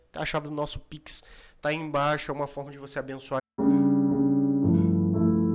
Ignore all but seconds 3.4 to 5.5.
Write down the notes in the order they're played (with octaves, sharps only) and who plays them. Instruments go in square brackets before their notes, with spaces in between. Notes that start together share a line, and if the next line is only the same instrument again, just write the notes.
[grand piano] C#3 G3 D4
C#3 G3 D4
G2 F3 A3 E4
G2 F3 A3 E4